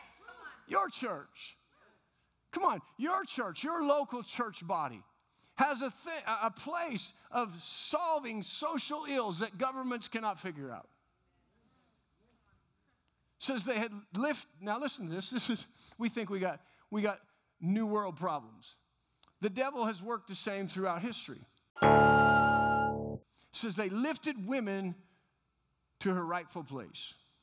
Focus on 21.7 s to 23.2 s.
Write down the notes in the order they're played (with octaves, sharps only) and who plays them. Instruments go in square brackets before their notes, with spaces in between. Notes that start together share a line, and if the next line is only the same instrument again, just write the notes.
[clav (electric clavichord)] D2 A2 [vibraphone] G#5 [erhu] F6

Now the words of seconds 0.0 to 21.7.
Your church. Come on, your church, your local church body has a, th- a place of solving social ills that governments cannot figure out. Says they had lift. Now listen to this. This is we think we got we got new world problems. The devil has worked the same throughout history.